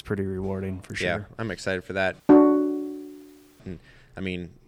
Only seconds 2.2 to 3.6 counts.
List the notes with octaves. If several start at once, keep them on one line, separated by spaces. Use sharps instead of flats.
D4 F#4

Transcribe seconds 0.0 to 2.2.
pretty rewarding for sure. Yeah, I'm excited for that.